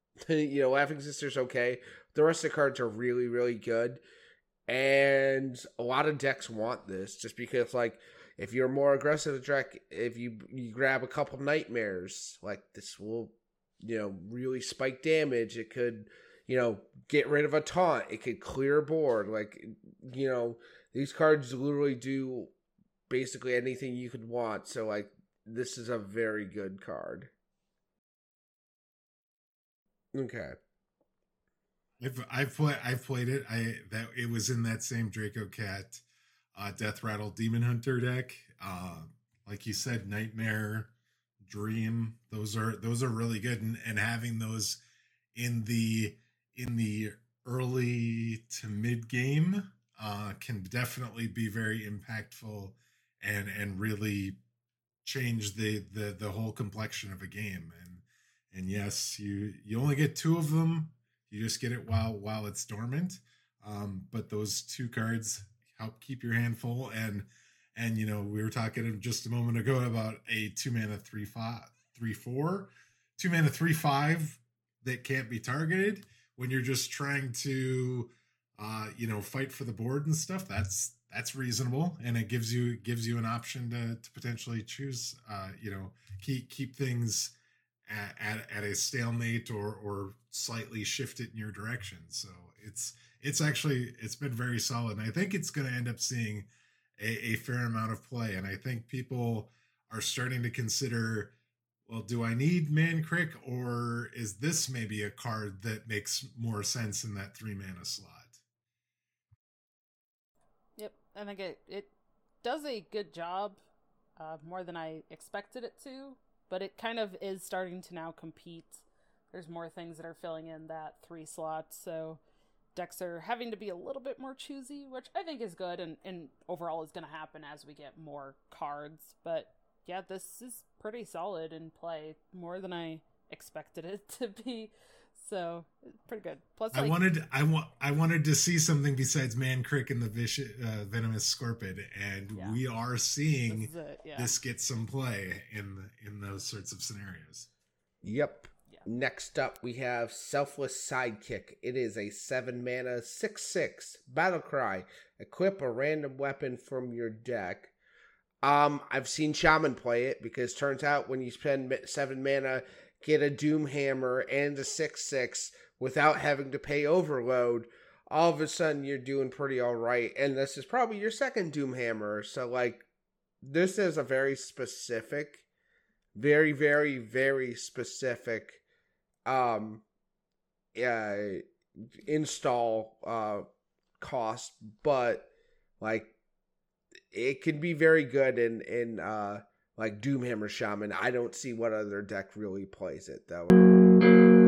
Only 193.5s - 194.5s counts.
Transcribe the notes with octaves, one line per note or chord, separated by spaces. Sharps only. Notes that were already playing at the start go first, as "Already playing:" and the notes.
Already playing: F#3 A#3
F#3 A#3